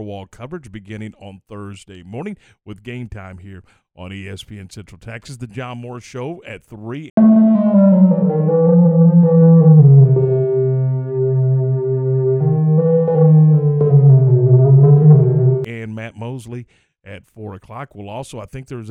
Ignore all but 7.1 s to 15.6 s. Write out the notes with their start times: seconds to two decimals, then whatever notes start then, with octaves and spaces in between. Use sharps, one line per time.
7.17 A3
7.36 A3
7.55 G#3
7.73 G3
7.92 F#3
8.11 E3
8.21 D3
8.29 D#3
8.48 E3
8.67 F3
8.85 E3
9.05 F3
9.23 E3
9.41 E3
9.60 D#3
9.78 C#3
9.98 C3
10.16 C3
12.40 D#3
12.78 E3
13.08 E3
13.15 D#3
13.53 D3
13.81 D3
13.90 C#3
14.08 C3
14.27 B2
14.46 C3
14.59 C3
14.64 C#3
14.83 D3
14.98 D3
15.01 D#3
15.12 C3
15.21 B2
15.39 C3